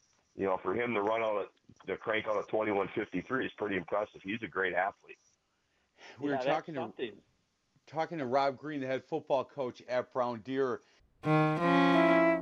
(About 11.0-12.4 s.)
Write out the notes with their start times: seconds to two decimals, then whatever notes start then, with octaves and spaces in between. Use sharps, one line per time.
11.25 D#3
11.60 F3 C#4
11.93 E4